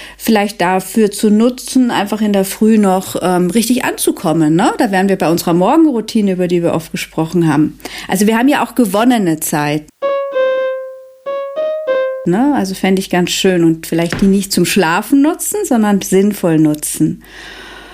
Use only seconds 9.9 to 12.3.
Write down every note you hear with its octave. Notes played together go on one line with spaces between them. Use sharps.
C#5
C5
C#5
D#5
C5